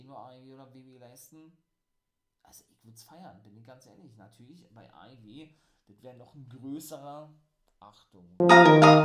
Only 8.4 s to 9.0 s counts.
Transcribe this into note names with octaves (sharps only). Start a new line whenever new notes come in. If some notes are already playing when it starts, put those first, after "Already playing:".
Already playing: F3
F5 A#5 D#6
D#3 A#4
F5 A#5 D#6